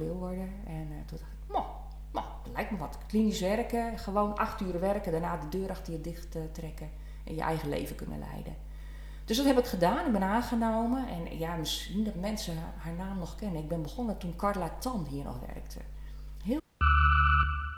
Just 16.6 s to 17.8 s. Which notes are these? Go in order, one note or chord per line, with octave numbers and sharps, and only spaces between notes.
D2 D6 E6 F#6